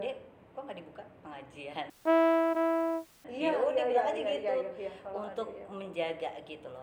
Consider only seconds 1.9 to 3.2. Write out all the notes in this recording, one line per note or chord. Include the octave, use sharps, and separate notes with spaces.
E4
E4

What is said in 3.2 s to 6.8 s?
Iya, Ya udah iya, bilang iya, aja iya, gitu. iya, iya, kalau untuk iya. menjaga gitu loh.